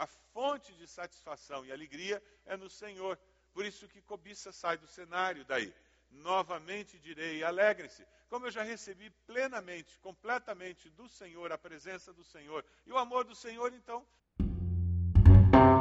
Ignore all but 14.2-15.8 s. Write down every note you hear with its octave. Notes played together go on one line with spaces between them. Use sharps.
F2
F#2
F#2
A2
C3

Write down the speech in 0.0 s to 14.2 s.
fonte de satisfação e alegria é no Senhor. Por isso que cobiça sai do cenário daí novamente direi: alegrem-se. Como eu já recebi plenamente, completamente do Senhor, a presença do Senhor e o amor do Senhor, então